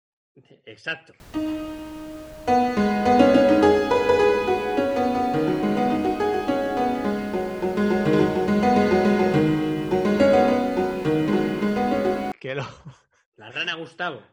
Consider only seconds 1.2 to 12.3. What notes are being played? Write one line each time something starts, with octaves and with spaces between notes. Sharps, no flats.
D#4
B3
G#3
B3
C#4
C#4
D#4
G#4
B4
B4
G#4
F#4
C#4
B3
B3
D#3
F#3
G#3
B3
D#4
F#4
G#4
F#4
C#4
B3
G#3
F#3
F#3
G#3
F#3
D#3
G#3
F#3
F#3
G#3
B3
G#3
F#3
G#3
F#3
D#3
F#3
G#3
C#4
B3
B3
F#3
D#3
G#3
F#3
G#3
B3
C#4
F#4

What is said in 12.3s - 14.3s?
Que lo... La rana Gustavo.